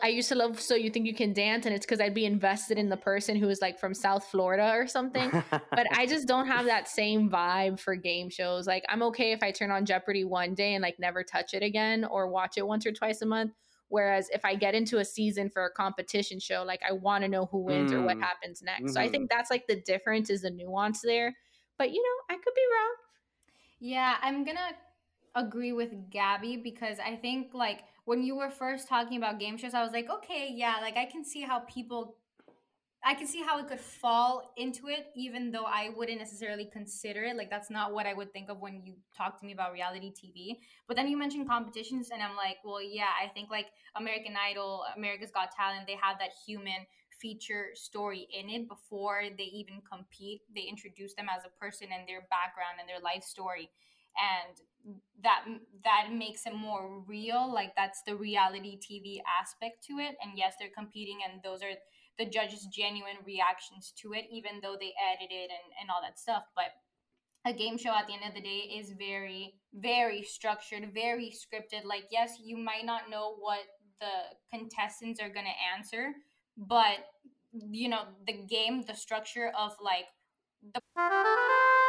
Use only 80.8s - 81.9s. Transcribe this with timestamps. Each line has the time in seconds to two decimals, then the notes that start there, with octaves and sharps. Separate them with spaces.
80.97 F4
81.10 G4
81.24 A4
81.36 B4
81.49 C5